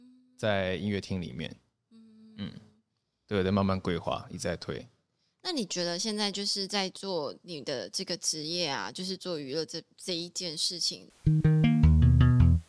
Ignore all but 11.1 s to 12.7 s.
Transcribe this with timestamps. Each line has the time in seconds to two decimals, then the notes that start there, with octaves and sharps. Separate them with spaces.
11.26 D#3
11.44 D#3
11.64 A#3
11.83 D#2
12.02 B2
12.20 B2
12.39 E2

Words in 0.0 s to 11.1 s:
在音乐厅里面，嗯，对，在慢慢规划，一直在推。那你觉得现在就是在做你的这个职业啊，就是做娱乐这这一件事情？